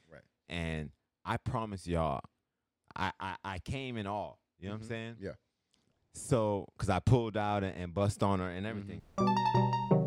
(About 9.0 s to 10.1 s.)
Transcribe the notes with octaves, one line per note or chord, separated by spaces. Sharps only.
B2 G3 D6
A5
A#5
A5
B2 G3 A#5
A#5
C3 D#3 F#3